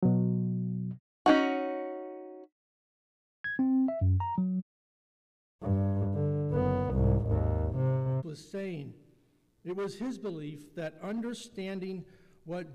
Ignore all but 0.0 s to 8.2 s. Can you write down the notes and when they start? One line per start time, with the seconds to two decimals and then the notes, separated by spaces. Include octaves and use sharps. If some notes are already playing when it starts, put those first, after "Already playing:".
0.03 B2 F#3
1.26 C#4 D#4 F#4
3.44 G#6
3.59 C4
3.88 E5
4.01 F#2
4.20 A#5
4.38 F#3
5.63 G2
6.14 D3
6.51 F#1 B3
6.91 C2 G#2
7.27 G#1 D#2
7.77 C3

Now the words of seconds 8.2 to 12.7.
was saying It was his belief that understanding what